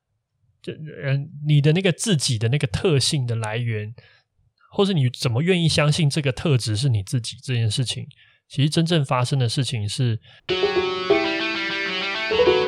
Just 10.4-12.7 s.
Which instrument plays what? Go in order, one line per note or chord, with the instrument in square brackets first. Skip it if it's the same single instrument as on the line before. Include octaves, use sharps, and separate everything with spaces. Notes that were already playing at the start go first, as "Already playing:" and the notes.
[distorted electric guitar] F#3 [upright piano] F#4
[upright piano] G4
F#4
[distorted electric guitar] A3 [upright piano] E4 G4
[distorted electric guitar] G3
A3
G3
G3
F#3
G3
A3
[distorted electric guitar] F#3 [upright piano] A4
[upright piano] B4
[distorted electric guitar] F#3 [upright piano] F#4 A4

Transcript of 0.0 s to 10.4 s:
这嗯，你的那个自己的那个特性的来源，或是你怎么愿意相信这个特质是你自己这件事情，其实真正发生的事情是。